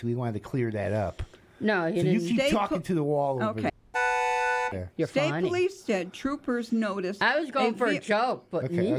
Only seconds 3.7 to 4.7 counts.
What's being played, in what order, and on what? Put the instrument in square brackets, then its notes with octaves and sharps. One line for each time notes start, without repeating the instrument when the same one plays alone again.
[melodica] B4 F#5 A5